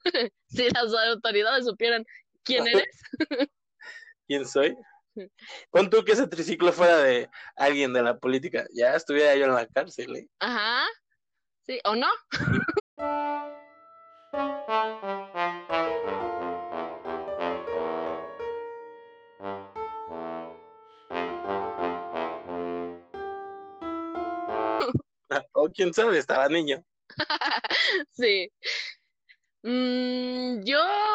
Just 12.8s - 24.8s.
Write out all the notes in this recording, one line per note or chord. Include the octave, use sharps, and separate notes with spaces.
D4 E5
C#4 D5
A3
G3
F3
E3 C#5
A#4
G2 A4
F4
F2
E2
E2 G4
D5
F2
C#5
A#4
E2 C#5
C#5
A#4
G2
A4
E2
F2 G4
F4
G2 G4
A4
F2 F4
E2
F2
G4
E4
F4
A2 G4